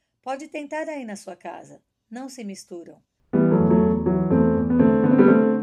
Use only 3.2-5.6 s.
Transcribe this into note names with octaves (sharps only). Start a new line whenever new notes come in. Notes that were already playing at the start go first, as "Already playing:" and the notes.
E3 G3 B3
F#3 A3
E2
F#3 A3
E2
E3 F#3
E2 A3 C4
E2
B3
D3 A3 C4
D3 B3
C4
G3 B3
D3 A3 C4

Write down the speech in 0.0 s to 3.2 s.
Pode tentar aí na sua casa. Não se misturam,